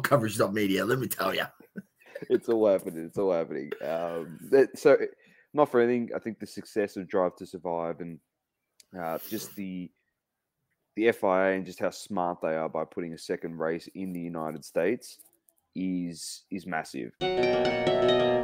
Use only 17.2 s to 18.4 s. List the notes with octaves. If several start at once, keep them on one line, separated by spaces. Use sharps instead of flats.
F#3 F#5
B2
G5
A#3
F#5
B2
F#3 E5
B2
D#5
A#3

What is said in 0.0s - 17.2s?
Coverage Media. Let me tell you. it's all happening. It's all happening. Um, that, so, not for anything. I think the success of Drive to Survive and uh, just the the FIA and just how smart they are by putting a second race in the United States is is massive.